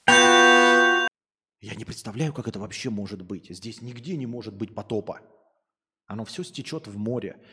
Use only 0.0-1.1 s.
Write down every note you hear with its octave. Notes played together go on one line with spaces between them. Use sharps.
B3 F4 F#4 G5 G6 F7